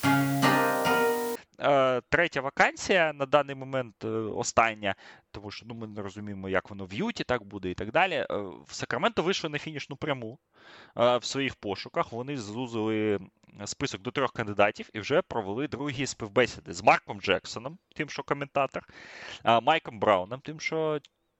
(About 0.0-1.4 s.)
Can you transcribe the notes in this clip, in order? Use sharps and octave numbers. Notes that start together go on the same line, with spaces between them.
C#3 C#4 F5
C4 D4 G4 A#4 D#5 F5
B3 A#4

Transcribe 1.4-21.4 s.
е, третя вакансія на даний момент е, остання, тому що ну, ми не розуміємо, як воно в Юті так буде і так далі. Е, в Сакраменто вийшли на фінішну пряму в своїх пошуках. Вони зузили список до трьох кандидатів і вже провели другі співбесіди з Марком Джексоном, тим, що коментатор, Майком Брауном, тим, що